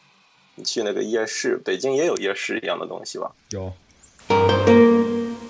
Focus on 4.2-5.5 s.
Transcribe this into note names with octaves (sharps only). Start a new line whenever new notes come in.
G2 A#4
C5
A#3 A#4